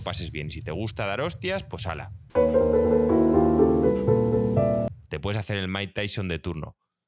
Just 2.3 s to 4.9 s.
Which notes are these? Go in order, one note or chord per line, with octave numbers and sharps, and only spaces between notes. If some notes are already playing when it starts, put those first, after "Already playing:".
D#2 B4 C#5
A#4 C5
D#2
A4 B4
D#2
A4 B4
D#2 E4 F#4
D#2 F4 G4
C#3 G4 A4
C2 A4 B4
A#2 A4 B4
C2 A4 B4
A#2 D5 E5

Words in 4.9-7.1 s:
te puedes hacer el Mike Tyson de turno.